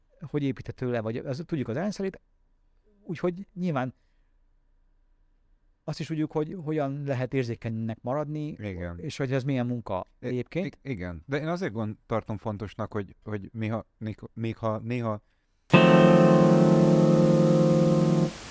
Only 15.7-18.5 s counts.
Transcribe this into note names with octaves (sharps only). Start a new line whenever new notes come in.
D#3 F3 F#3 A3 C4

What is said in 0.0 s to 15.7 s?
hogy építhető le, vagy ez, tudjuk az rendszerét, úgyhogy nyilván azt is tudjuk, hogy hogyan lehet érzékenynek maradni, igen. és hogy ez milyen munka egyébként. I- igen, de én azért gond, tartom fontosnak, hogy, hogy még, ha, még ha néha